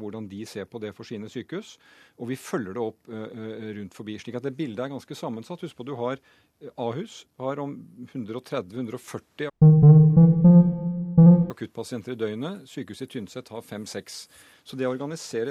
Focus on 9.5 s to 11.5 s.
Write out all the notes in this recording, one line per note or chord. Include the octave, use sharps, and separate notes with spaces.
D#3
D3
D#3
E3
F3
E3
F3